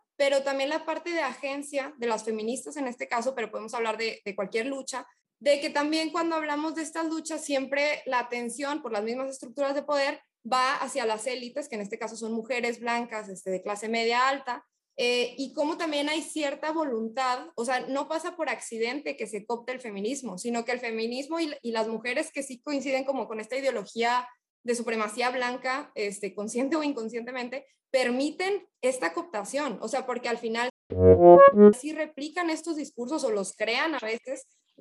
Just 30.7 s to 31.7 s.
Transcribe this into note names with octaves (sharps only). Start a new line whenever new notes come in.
F#2
F3
C#5
G#3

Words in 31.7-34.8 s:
sí replican estos discursos o los crean a veces.